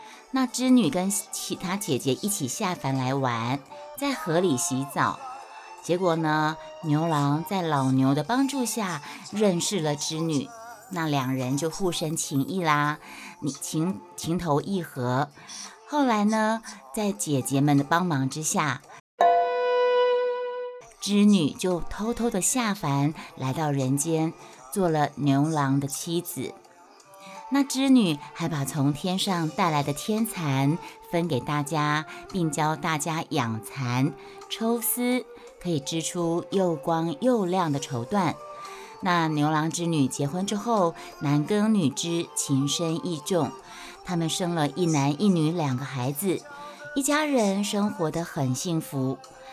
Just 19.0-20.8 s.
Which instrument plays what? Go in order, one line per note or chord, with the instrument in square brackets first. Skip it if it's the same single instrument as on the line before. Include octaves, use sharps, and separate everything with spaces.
[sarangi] B4 [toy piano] F5